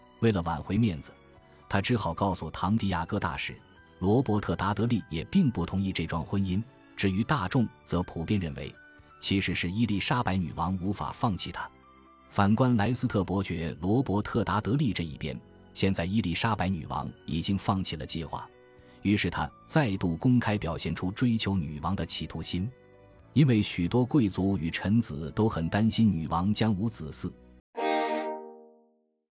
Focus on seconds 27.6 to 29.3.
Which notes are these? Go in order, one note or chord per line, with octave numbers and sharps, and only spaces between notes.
A#3 D#4 G4